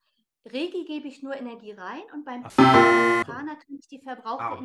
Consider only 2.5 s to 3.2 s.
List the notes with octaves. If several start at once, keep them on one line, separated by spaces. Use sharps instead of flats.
C3
A#2